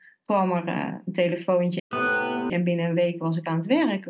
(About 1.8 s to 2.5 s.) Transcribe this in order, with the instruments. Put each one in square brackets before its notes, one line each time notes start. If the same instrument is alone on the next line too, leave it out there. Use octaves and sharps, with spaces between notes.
[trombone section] A2 C3 [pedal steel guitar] B3